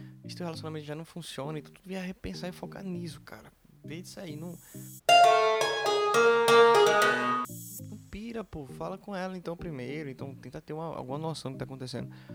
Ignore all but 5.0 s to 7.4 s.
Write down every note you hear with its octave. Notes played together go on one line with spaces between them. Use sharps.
F5
A3
G#5
G#4
A#3
A#3
G#4
G#3
B2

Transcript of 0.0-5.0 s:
Esse teu relacionamento já não funciona, então tu devia repensar e focar nisso, cara. Vê disso aí, não,